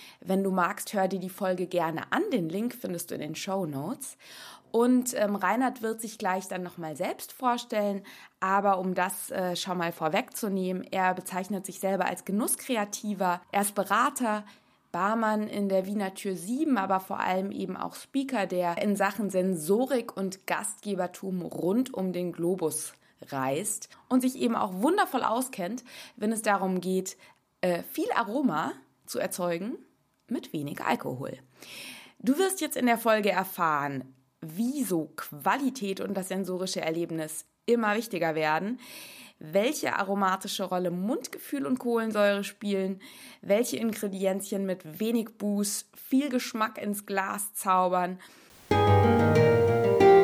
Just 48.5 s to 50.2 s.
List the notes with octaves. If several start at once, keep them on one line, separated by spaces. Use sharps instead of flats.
G2 G#4
G2
A#3
D#3
A#2 A#4
A#2
A#2
G3
F3 G4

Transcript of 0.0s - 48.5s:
Wenn du magst, hör dir die Folge gerne an. Den Link findest du in den Show Notes. Und ähm, Reinhard wird sich gleich dann nochmal selbst vorstellen, aber um das äh, schon mal vorwegzunehmen, er bezeichnet sich selber als Genusskreativer, er ist Berater, Barmann in der Wiener Tür 7, aber vor allem eben auch Speaker, der in Sachen Sensorik und Gastgebertum rund um den Globus reist und sich eben auch wundervoll auskennt, wenn es darum geht, äh, viel Aroma zu erzeugen mit wenig Alkohol. Du wirst jetzt in der Folge erfahren, wieso Qualität und das sensorische Erlebnis immer wichtiger werden, welche aromatische Rolle Mundgefühl und Kohlensäure spielen, welche Ingredienzien mit wenig Buß viel Geschmack ins Glas zaubern